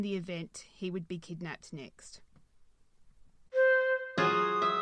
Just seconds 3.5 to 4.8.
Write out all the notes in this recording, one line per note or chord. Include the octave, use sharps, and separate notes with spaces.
C5
F#3 F4 G#4 D#6
E5